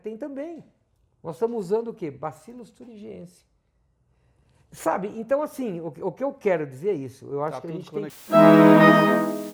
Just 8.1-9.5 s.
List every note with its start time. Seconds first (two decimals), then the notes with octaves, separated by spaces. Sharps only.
8.32 E3 G#3 B3 D#4 E5
8.80 D#5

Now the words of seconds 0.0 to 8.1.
Tem também. Nós estamos usando o quê? Bacillus thuringiense. Sabe? Então, assim, o, o, que eu quero dizer é isso. Eu acho tá que a gente conectado.